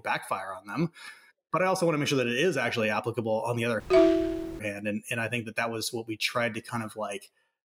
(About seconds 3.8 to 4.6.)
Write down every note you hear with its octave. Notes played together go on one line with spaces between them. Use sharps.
E4 F#4 E5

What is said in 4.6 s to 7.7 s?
hand. And, and I think that that was what we tried to kind of like